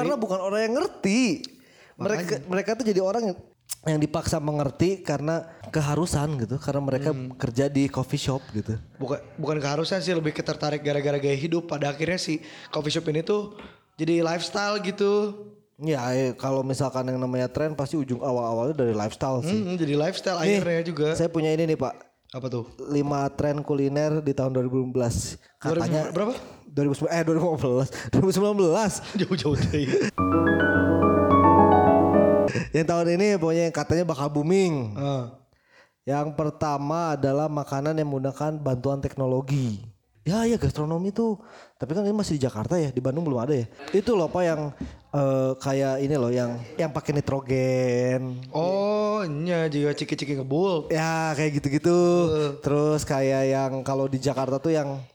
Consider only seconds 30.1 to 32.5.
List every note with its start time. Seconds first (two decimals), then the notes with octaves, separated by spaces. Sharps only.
30.18 F#2 D6
30.32 E3 E6
30.46 G#3 G#6
30.60 D4 F#6
30.74 F#2 E6
30.89 E3
31.02 G#3 D6
31.16 D4
31.30 F#2 C#6
31.44 E3 A5
31.57 G#3 G#5
31.72 D4 F#5
31.85 F#2 E5
31.99 E3
32.13 G#3 D5
32.28 D4